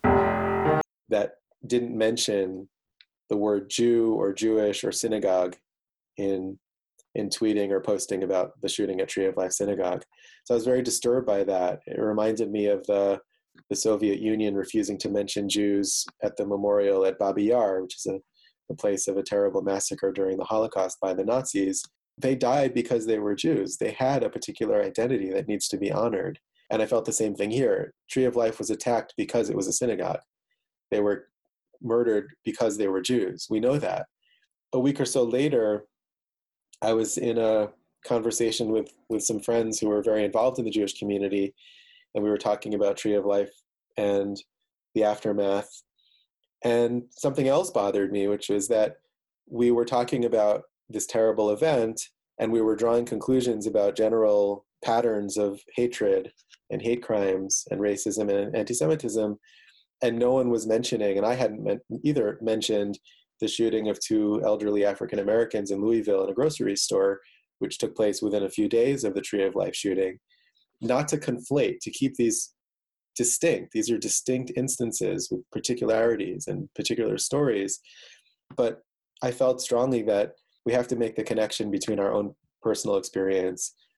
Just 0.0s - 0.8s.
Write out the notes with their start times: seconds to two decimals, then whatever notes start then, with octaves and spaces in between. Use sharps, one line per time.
0.04 F1 F2 C3
0.65 D#3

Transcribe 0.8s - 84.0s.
that didn't mention the word Jew or Jewish or synagogue in in tweeting or posting about the shooting at Tree of Life Synagogue. So I was very disturbed by that. It reminded me of the the Soviet Union refusing to mention Jews at the memorial at Babi Yar, which is a, a place of a terrible massacre during the Holocaust by the Nazis. They died because they were Jews. They had a particular identity that needs to be honored. And I felt the same thing here. Tree of Life was attacked because it was a synagogue. They were murdered because they were Jews. We know that. A week or so later, I was in a conversation with, with some friends who were very involved in the Jewish community, and we were talking about Tree of Life and the aftermath. And something else bothered me, which was that we were talking about this terrible event and we were drawing conclusions about general patterns of hatred and hate crimes and racism and anti-Semitism, and no one was mentioning, and I hadn't either mentioned the shooting of two elderly African Americans in Louisville in a grocery store, which took place within a few days of the Tree of Life shooting. Not to conflate, to keep these distinct. These are distinct instances with particularities and particular stories. But I felt strongly that we have to make the connection between our own personal experience